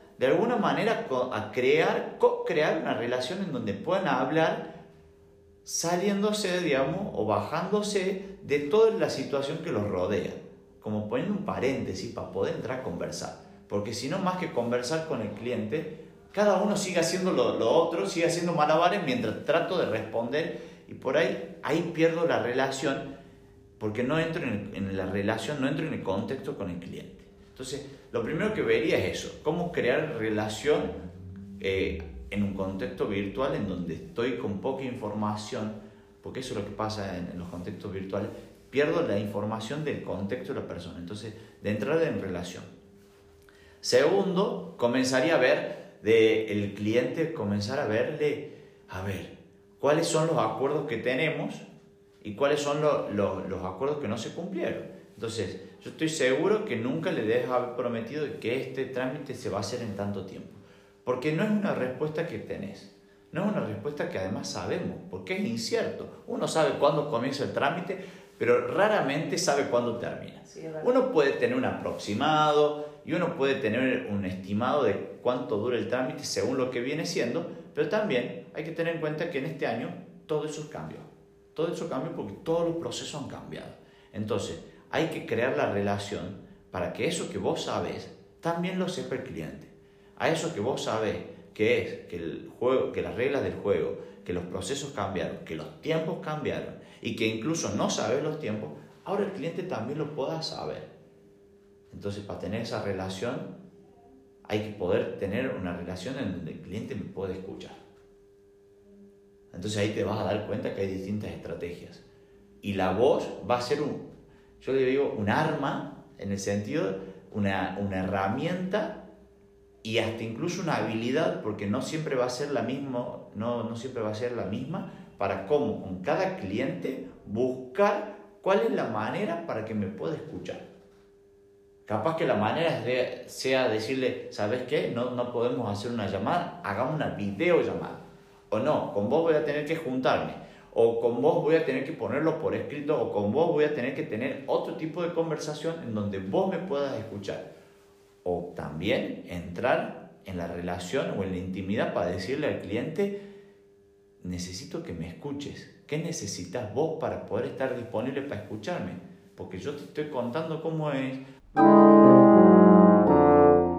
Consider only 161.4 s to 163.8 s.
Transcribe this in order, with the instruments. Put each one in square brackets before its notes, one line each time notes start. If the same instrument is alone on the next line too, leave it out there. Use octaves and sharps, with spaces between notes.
[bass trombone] D3 [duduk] G#3 [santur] E4 D#5 G5
[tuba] C3 [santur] D5
[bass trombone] G#2 [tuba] F#3
[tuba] F2 [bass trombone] D3 [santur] A#5